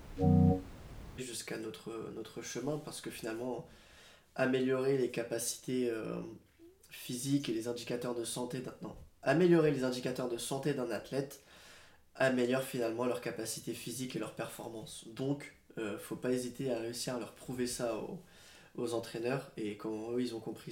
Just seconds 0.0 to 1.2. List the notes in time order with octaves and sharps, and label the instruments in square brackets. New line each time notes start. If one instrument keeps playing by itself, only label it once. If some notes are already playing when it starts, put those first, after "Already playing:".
[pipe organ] F#2 D#3 F#3 B3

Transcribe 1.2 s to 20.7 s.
jusqu'à notre, notre chemin parce que finalement, améliorer les capacités euh, physiques et les indicateurs de santé d'un non, améliorer les indicateurs de santé d'un athlète améliore finalement leur capacité physique et leur performance. Donc, euh, faut pas hésiter à réussir à leur prouver ça aux, aux entraîneurs et quand eux ils ont compris